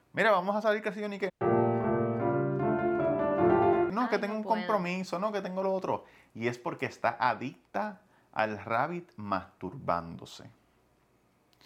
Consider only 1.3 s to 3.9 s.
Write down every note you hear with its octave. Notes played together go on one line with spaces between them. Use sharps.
A#2 F3 A3 G4
A#2 A3
C#3 G3 F4
D3 A3 F4
F4
D3 G3 E4
D4
A2 F3 A3 F4
G4
F4
F4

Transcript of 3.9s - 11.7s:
No, Ay, que tengo no un puedo. compromiso, no, que tengo lo otro. Y es porque está adicta al rabbit masturbándose.